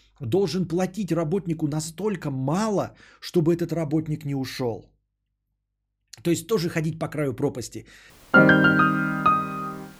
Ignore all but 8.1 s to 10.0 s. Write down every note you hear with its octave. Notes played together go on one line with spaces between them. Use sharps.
D#3 G3 C4 F6
G6
F6
D#6
D#6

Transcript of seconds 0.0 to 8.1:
должен платить работнику настолько мало, чтобы этот работник не ушел. То есть тоже ходить по краю пропасти.